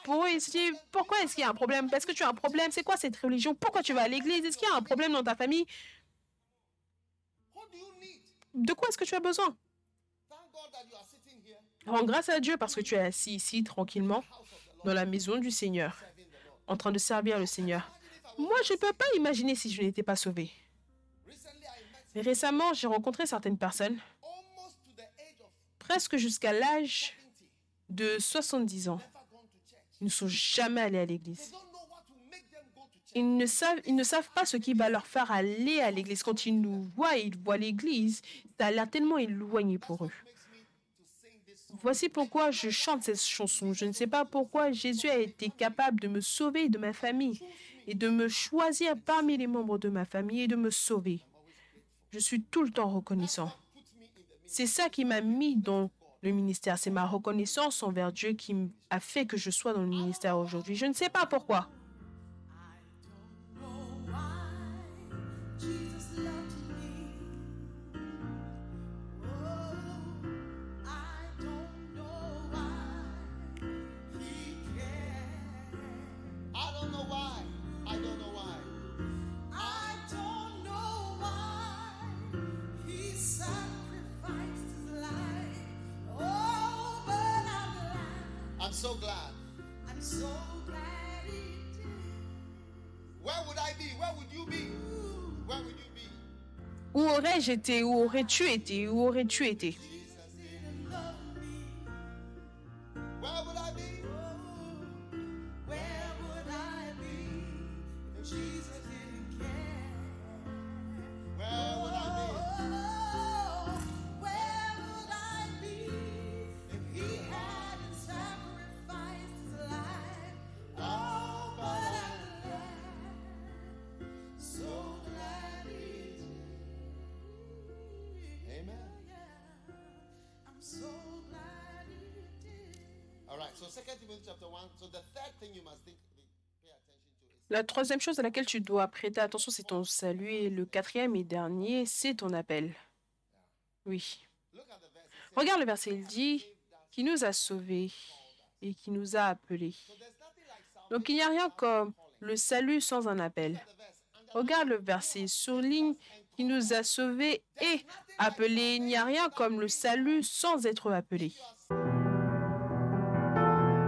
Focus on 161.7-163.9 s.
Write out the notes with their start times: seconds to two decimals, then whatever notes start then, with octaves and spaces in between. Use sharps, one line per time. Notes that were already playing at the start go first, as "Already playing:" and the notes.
Already playing: E2 G4 B4
161.85 B2
162.06 G3
162.28 E2
162.49 E2
162.71 B2
162.93 G3
163.14 E2
163.36 E2 F4 A4
163.58 B2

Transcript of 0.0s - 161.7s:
Pour eux, pourquoi est-ce qu'il y a un problème? Parce que tu as un problème. C'est quoi cette religion? Pourquoi tu vas à l'église? Est-ce qu'il y a un problème dans ta famille? De quoi est-ce que tu as besoin? Rends grâce à Dieu parce que tu es assis ici tranquillement dans la maison du Seigneur, en train de servir le Seigneur. Moi, je ne peux pas imaginer si je n'étais pas sauvé. Mais récemment, j'ai rencontré certaines personnes, presque jusqu'à l'âge 70, de 70 ans. Ils ne sont jamais allés à l'église. Ils ne, savent, ils ne savent pas ce qui va leur faire aller à l'église. Quand ils nous voient, ils voient l'église, ça a l'air tellement éloigné pour eux. Voici pourquoi je chante cette chanson. Je ne sais pas pourquoi Jésus a été capable de me sauver de ma famille et de me choisir parmi les membres de ma famille et de me sauver. Je suis tout le temps reconnaissant. C'est ça qui m'a mis dans le ministère. C'est ma reconnaissance envers Dieu qui a fait que je sois dans le ministère aujourd'hui. Je ne sais pas pourquoi. So glad. I'm so glad He did. Where would I be? Where would you be? Where would you be? Où aurais-je été Où aurais-tu été Où aurais-tu été La troisième chose à laquelle tu dois prêter attention, c'est ton salut. Et le quatrième et dernier, c'est ton appel. Oui. Regarde le verset, il dit qui nous a sauvés et qui nous a appelés. Donc il n'y a rien comme le salut sans un appel. Regarde le verset, souligne qui nous a sauvés et appelés. Il n'y a rien comme le salut sans être appelé.